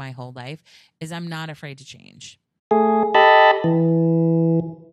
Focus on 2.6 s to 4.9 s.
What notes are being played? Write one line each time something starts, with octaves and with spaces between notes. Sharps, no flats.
A3 G#4
G4 A4 D#5 A5 B5
E3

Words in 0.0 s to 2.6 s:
my whole life is I'm not afraid to change.